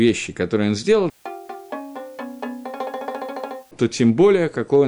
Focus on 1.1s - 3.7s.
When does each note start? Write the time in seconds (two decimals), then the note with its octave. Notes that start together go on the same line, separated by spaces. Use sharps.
1.25 F4 G4
1.49 F4 G4
1.72 C#4 D#4
1.95 C4 D4
2.19 B3 C#4
2.42 B3 C#4
2.65 C4
2.74 C#4
2.80 C4
2.87 C#4
2.94 C4
3.01 C#4
3.08 C4
3.15 C#4
3.22 C4
3.29 C#4
3.36 C4
3.43 C#4
3.51 C4